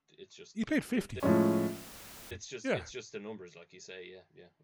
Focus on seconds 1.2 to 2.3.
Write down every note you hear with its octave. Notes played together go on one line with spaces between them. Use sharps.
A2 F3 G#3 C#4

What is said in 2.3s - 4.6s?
it's just yeah. it's just the numbers, like you say. Yeah, yeah,